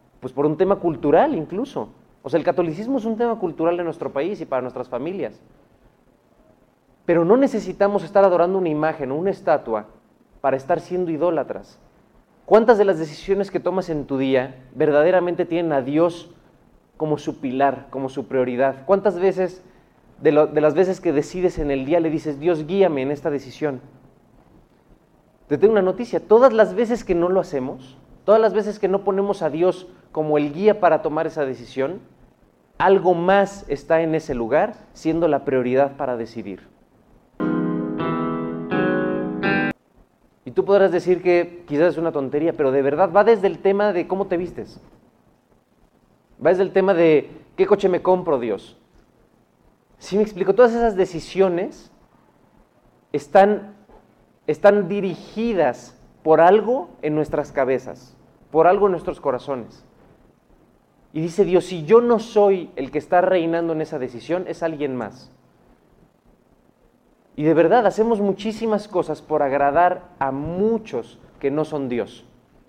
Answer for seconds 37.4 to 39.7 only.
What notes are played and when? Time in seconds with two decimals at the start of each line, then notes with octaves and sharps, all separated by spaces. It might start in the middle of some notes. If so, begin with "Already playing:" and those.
Already playing: D#3 F3 G#3 B3 D#4 G4
38.00 D#3 E3 G#3 B3 D#4 G4
38.71 D#3 F#3 G#3 B3 D#4 G4
39.43 D#3 G3 G#3 B3 D#4 G4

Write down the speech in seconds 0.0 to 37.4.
pues por un tema cultural incluso. O sea, el catolicismo es un tema cultural de nuestro país y para nuestras familias. Pero no necesitamos estar adorando una imagen o una estatua para estar siendo idólatras. ¿Cuántas de las decisiones que tomas en tu día verdaderamente tienen a Dios como su pilar, como su prioridad? ¿Cuántas veces de, de, las veces que decides en el día le dices, Dios guíame en esta decisión? Te tengo una noticia, todas las veces que no lo hacemos, todas las veces que no ponemos a Dios como el guía para tomar esa decisión, algo más está en ese lugar siendo la prioridad para decidir.